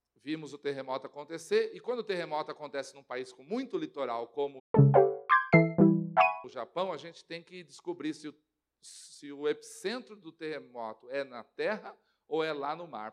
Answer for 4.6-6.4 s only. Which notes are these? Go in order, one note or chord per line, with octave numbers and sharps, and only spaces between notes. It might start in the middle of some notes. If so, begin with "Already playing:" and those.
C#3 G#3 A4
G4 A4 B4 C#5 F5 F#5
C6 D6 G6 G#6
E3 A4 E5 C7
E3 G3 E4
E5 F#5 G#5 B5 C#6 D#7